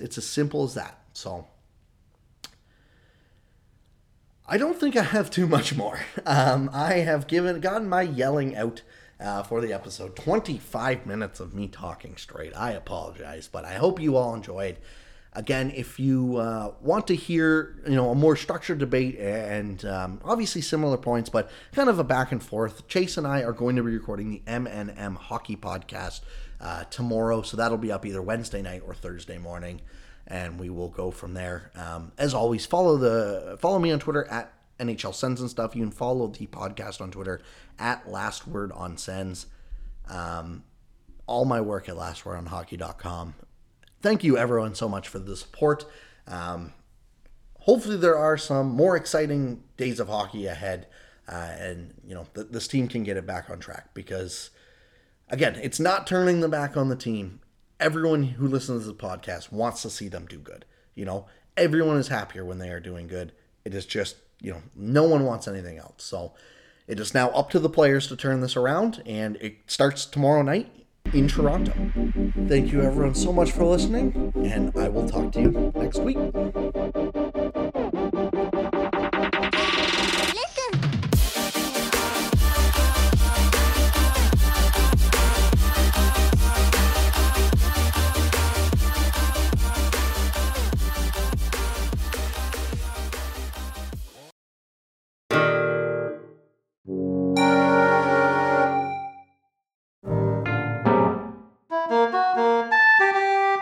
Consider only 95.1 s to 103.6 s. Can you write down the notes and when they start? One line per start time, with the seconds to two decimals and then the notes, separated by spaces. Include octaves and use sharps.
95.31 A#2 D#3 G4 A4 D5
96.87 F#2 C#3
97.37 C#4 D4 A#4 G5
100.05 A1 D#3 G3
100.46 A#2 D3 F4
100.85 F#2 C3 G3 A3 B3 G#4
101.71 E4
101.90 A#3
102.13 F#4
102.36 A#3
102.72 A5
103.00 G4
103.14 G4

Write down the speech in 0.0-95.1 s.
It's as simple as that. So, I don't think I have too much more. Um, I have given gotten my yelling out uh, for the episode. 25 minutes of me talking straight. I apologize, but I hope you all enjoyed. Again, if you uh, want to hear, you know, a more structured debate and um, obviously similar points, but kind of a back and forth, Chase and I are going to be recording the MNM Hockey Podcast uh, tomorrow, so that'll be up either Wednesday night or Thursday morning, and we will go from there. Um, as always, follow the follow me on Twitter at NHL Sens and stuff. You can follow the podcast on Twitter at Last Word on Sens. Um, all my work at lastwordonhockey.com thank you everyone so much for the support. Um, hopefully, there are some more exciting days of hockey ahead, uh, and you know th- this team can get it back on track because, again, it's not turning the back on the team. Everyone who listens to the podcast wants to see them do good. You know, everyone is happier when they are doing good. It is just you know no one wants anything else. So. It is now up to the players to turn this around, and it starts tomorrow night in Toronto. Thank you, everyone, so much for listening, and I will talk to you next week.